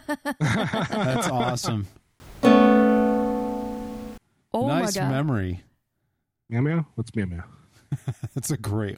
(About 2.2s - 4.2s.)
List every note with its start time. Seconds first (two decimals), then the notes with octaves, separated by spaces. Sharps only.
2.43 A3 B3 C#4